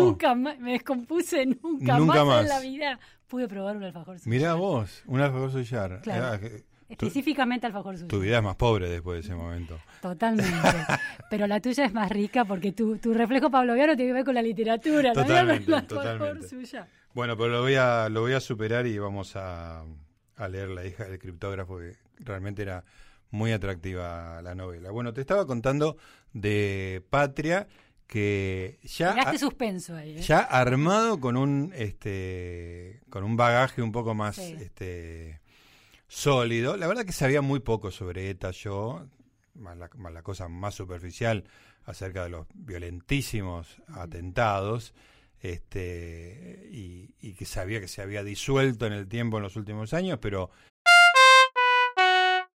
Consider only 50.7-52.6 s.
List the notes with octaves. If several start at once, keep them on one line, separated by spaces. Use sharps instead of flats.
F5
C5
B4
F#4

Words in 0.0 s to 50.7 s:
Nunca más, me descompuse nunca, más, en la vida. Pude probar un alfajor suyar. Mirá vos, un alfajor suyar. Claro. Específicamente alfajor suyar. Tu vida es más pobre después de ese momento. Totalmente. Pero la tuya es más rica porque tu, tu reflejo pavloviano tiene que ver con la literatura. Totalmente, totalmente. Bueno, pero lo voy a, lo voy a superar y vamos a a leer La hija del criptógrafo, que realmente era muy atractiva la novela. Bueno, te estaba contando de Patria que ya suspenso ahí, ¿eh? ya armado con un este con un bagaje un poco más este sólido. La verdad que sabía muy poco sobre ETA yo, más la, más la cosa más superficial acerca de los violentísimos atentados este, y, que sabía que se había disuelto en el tiempo en los últimos años, pero